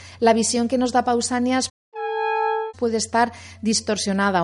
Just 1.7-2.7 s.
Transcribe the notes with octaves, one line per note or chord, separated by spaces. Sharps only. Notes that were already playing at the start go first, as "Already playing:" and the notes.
A4 G#5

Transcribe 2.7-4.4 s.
puede estar distorsionada